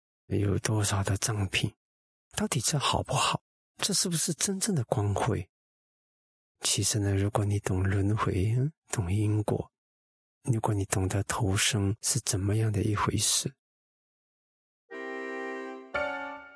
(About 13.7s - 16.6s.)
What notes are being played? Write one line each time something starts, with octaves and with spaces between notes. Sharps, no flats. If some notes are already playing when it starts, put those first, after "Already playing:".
C4 E4 G4 A#4
C#4 D5 F#5 A5 F6 C#7